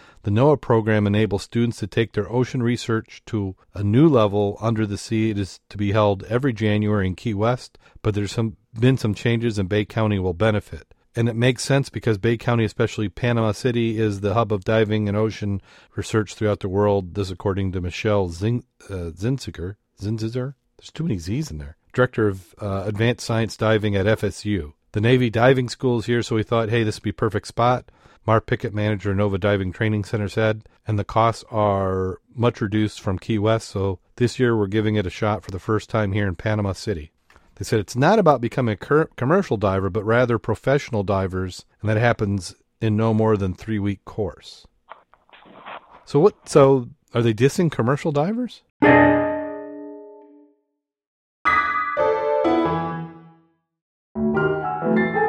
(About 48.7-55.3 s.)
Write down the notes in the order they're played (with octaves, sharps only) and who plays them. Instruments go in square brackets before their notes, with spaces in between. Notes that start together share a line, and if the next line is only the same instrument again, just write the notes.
[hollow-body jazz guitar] D4 G#4 D5 D#5
[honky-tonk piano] D6 D#6 F#6 G#6 A#6 B6
A4 C5 D5
B3 E4
E3
[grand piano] D2
D#3 G4 C6 F6
F#5 G#5 E6
E3 F#3 A3
A6 C7
G#4 A4 G5 G#5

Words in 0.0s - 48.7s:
The NOAA program enables students to take their ocean research to a new level under the sea. It is to be held every January in Key West, but there's some, been some changes and Bay County will benefit and it makes sense because Bay County, especially Panama City, is the hub of diving and ocean research throughout the world. This, according to Michelle Zin, uh, Zinziger. There's too many Z's in there. Director of uh, Advanced Science Diving at FSU. The Navy Diving School is here, so we thought, hey, this would be perfect spot. Mark Pickett, manager NOAA Diving Training Center, said, and the costs are much reduced from Key West, so this year we're giving it a shot for the first time here in Panama City. They said it's not about becoming a cur- commercial diver, but rather professional divers, and that happens in no more than three week course. So what? So are they dissing commercial divers?